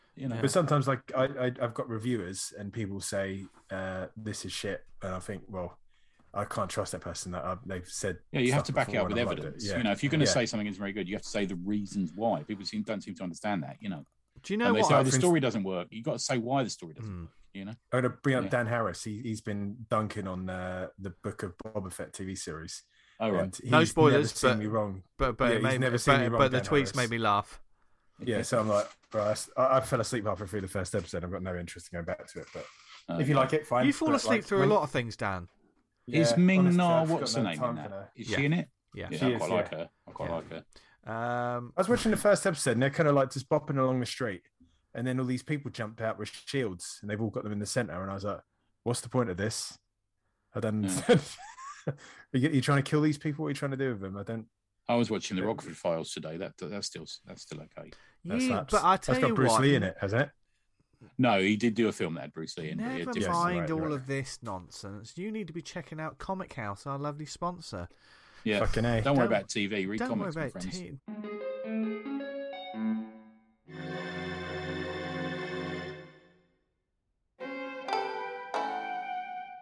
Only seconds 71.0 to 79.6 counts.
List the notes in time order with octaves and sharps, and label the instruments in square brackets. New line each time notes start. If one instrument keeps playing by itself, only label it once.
[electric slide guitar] G#3
G#4
C5
A3
G#4
C#4
C#5
F#5
A2
[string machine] F2 D#3 F#4 C5 A6
[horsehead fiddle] C#4 C5
[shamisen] G4 A4 [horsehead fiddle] B4 G5
[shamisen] A3 C#4 E4 [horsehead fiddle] F#5 G5